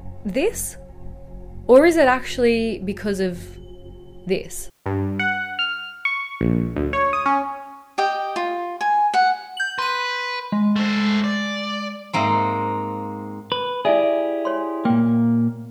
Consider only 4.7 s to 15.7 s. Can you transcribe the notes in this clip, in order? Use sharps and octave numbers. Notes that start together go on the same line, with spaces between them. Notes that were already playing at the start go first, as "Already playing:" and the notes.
G2
F#5
F6
C#6
A#1
D2
C#5
D#6
C#4
G4 D#5 G5
F4
G#5
F#5
G6 F#7
B4 C6 D#7
G#3
A3 C5
D5
G#2 A#3 C4
B4
E4 G4 G#4 D5 E5 G#5
C#5 C6
A#2 A#3 G5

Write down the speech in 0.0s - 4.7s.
this? Or is it actually because of this?